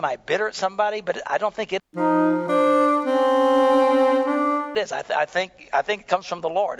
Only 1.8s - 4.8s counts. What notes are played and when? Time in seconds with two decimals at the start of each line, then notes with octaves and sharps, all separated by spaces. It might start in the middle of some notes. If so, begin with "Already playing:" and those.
1.96 F3 D#4
2.49 D4 C5
3.05 C4 C#4
4.25 D4